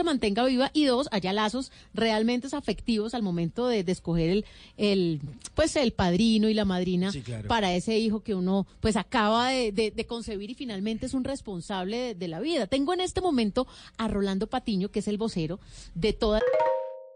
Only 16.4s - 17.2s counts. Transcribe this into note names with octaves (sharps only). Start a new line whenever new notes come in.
B4
C5
D#5
A#5
C5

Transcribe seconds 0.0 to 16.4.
mantenga viva y dos, haya lazos realmente afectivos al momento de, de escoger el, el, pues, el padrino y la madrina Sí, claro. para ese hijo que uno, pues, acaba de, de- de concebir y finalmente es un responsable de, de la vida. Tengo en este momento a Rolando Patiño, que es el vocero de toda